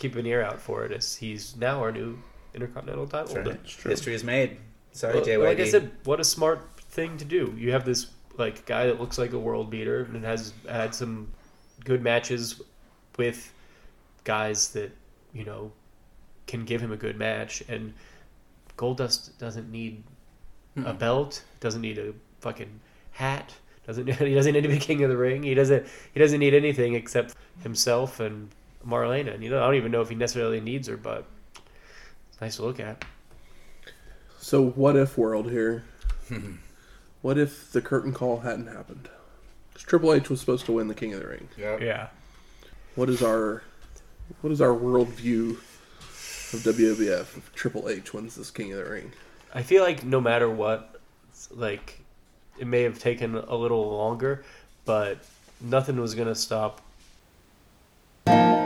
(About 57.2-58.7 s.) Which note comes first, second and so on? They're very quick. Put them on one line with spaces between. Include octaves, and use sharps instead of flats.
F3 A#3 D#4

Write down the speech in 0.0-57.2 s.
keep an ear out for it as he's now our new Intercontinental title. That's holder. right. It's true. History is made. Sorry, Well, JYD. like I said, what a smart thing to do. You have this like guy that looks like a world beater and has had some good matches with guys that you know can give him a good match. And Goldust doesn't need a belt, doesn't need a fucking hat, doesn't he doesn't need to be king of the ring. He doesn't he doesn't need anything except himself and Marlena. And you know, I don't even know if he necessarily needs her, but it's nice to look at. So what if world here? Hmm. what if the curtain call hadn't happened? 'Cause Triple H was supposed to win the King of the Ring. Yep. Yeah. What is our what is our world view of WWF if Triple H wins this King of the Ring? I feel like no matter what, like it may have taken a little longer, but nothing was gonna stop